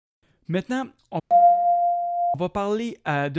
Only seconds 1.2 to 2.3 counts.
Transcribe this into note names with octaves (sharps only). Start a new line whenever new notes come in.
F5